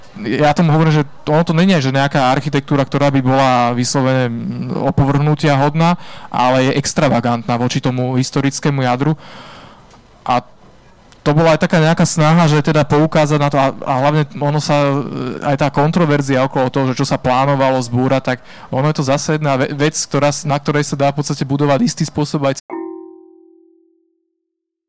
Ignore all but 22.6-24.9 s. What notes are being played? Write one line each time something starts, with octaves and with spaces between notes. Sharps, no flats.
E4 F#4 G5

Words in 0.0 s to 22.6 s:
ja tomu hovorím, že ono to není že nejaká architektúra, ktorá by bola vyslovene opovrhnutia hodná, ale je extravagantná voči tomu historickému jadru. A to bola aj taká nejaká snaha, že teda poukázať na to a, a hlavne ono sa, e, aj tá kontroverzia okolo toho, že čo sa plánovalo zbúrať, tak ono je to zase jedna vec, ktorá, na ktorej sa dá v podstate budovať istý spôsob aj